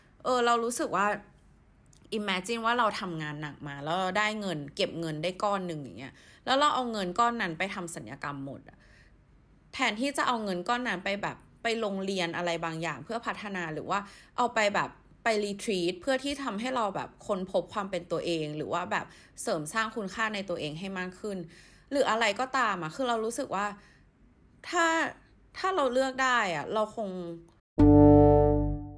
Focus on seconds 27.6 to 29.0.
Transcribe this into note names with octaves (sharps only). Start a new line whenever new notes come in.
G1 D3 D4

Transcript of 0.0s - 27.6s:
เออ เรารู้สึกว่า imagine ว่าเราทำงานหนักมา แล้วเราได้เงิน เก็บเงินได้ก้อนหนึ่งอย่างเงี้ย แล้วเราเอาเงินก้อนนั้นไปทำสัญญกรรมหมดอะแทนที่จะเอาเงินก้อนนั้นไปแบบไปโรงเรียนอะไรบางอย่างเพื่อพัฒนาหรือว่าเอาไปแบบไปรีทรีตเพื่อที่ทำให้เราแบบค้นพบความเป็นตัวเอง หรือว่าแบบเสริมสร้างคุณค่าในตัวเองให้มากขึ้นหรืออะไรก็ตามอะคือเรารู้สึกว่าถ้าถ้าเราเลือกได้อะเราคง